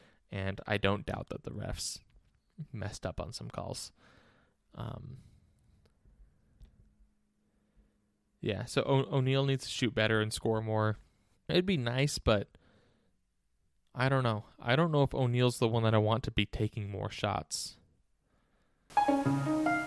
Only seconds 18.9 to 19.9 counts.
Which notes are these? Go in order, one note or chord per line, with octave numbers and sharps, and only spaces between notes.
G#5
C#4
C#3
D#4
F5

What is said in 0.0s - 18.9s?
and I don't doubt that the refs messed up on some calls. Um, yeah, so o- O'Neale needs to shoot better and score more. It'd be nice, but I don't know. I don't know if O'Neale's the one that I want to be taking more shots.